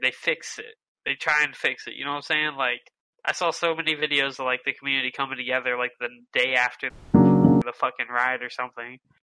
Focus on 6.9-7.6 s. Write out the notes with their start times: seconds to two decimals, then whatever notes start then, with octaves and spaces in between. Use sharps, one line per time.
7.14 C#3 F#3 A#3 D4
7.43 C#3 F#3 A#3 D4